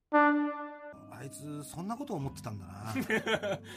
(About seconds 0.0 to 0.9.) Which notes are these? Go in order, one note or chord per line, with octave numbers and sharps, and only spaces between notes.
D4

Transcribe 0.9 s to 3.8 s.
あいつ、そんなこと思ってたんだな。は